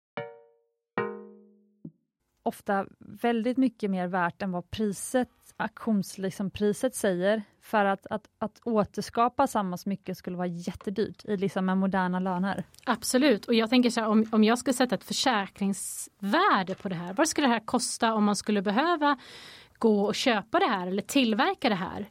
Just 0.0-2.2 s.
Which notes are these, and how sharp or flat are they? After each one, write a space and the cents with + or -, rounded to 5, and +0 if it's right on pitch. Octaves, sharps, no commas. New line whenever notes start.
A#4 +0 D5 -30 F#5 +0
G#3 +0 F#4 +25 A#4 +0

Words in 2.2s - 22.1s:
ofta väldigt mycket mer värt än vad priset, auktionspriset liksom, priset säger. För att, att, att återskapa samma smycke skulle vara jättedyrt i liksom med moderna löner. Absolut, och jag tänker så här, om, om jag ska sätta ett försäkringsvärde på det här, vad skulle det här kosta om man skulle behöva gå och köpa det här eller tillverka det här?